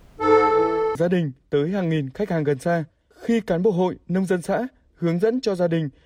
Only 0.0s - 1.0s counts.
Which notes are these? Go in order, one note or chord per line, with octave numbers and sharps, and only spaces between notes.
G#2 A4
E3